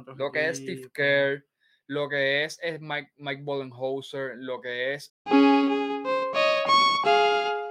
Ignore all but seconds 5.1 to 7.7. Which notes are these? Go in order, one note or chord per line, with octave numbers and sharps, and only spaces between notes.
C#4 G#4
G#4
C5
C#5 D#5
C#6
G#4 F5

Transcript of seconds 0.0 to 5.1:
otros lo que es Steve. Kerr, lo que es, es Mike, Mike Budenholzer, lo que es